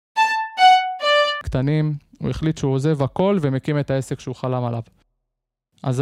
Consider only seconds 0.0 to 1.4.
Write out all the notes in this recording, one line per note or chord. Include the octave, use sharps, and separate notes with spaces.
A5
F#5
D5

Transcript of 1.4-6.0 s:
קטנים, הוא החליט שהוא עוזב הכל ומקים את העסק שהוא חלם עליו. אז